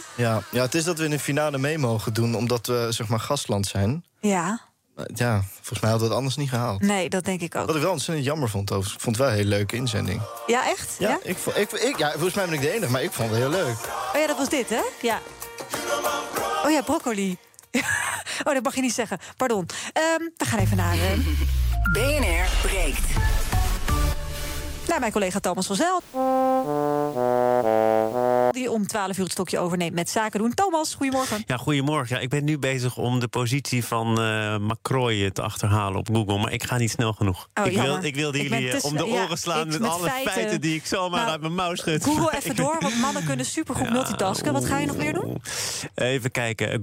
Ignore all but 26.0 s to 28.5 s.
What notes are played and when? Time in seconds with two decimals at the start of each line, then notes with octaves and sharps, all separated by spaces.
26.16 C4
26.65 D3
27.14 B2
27.64 A2
28.13 B2